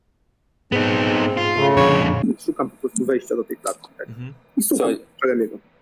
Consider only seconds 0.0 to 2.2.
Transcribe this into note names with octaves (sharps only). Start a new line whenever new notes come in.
G#2 B3 C4 D#4 G#4
F4
C#3 A3
F2 A#2 D3 D4 C#5